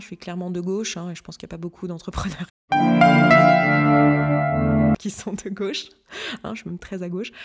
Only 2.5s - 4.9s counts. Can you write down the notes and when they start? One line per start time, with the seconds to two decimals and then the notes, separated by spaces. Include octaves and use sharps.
2.72 D3 F3 A#3 E4 G5
3.01 F5
3.31 E5
3.61 D2 D3 A3 D4
4.49 E2 D3 A3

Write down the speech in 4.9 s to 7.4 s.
qui sont de gauche. Hein. je suis même très à gauche.